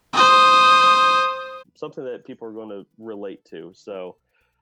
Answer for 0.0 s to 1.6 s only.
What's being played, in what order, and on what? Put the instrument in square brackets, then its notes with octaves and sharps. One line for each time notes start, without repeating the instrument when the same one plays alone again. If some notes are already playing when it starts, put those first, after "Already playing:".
[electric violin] C5 D#6